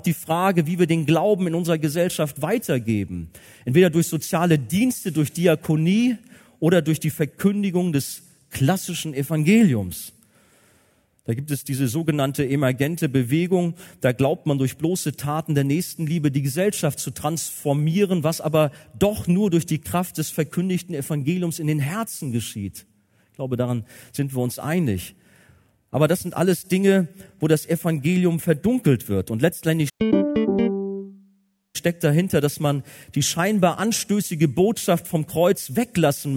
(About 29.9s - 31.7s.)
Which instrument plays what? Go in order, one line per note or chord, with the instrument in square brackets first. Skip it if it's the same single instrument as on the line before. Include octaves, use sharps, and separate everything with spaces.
[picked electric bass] A3
[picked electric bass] G3 [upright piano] D4
[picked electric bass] A3
[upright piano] G3
[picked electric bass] A#3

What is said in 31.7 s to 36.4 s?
steckt dahinter, dass man die scheinbar anstößige Botschaft vom Kreuz weglassen